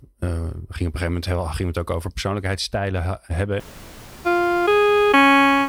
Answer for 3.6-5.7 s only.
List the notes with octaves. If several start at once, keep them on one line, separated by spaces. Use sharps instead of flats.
F4
G#4
C#4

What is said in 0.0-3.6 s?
we gingen op een gegeven moment heel, gingen we het ook over persoonlijkheidsstijlen hebben.